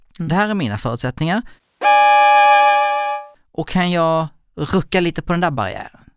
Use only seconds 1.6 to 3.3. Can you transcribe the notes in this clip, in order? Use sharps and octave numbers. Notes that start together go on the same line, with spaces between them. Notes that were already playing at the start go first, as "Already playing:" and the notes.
D5 G#5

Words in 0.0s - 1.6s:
Mm. det här är mina förutsättningar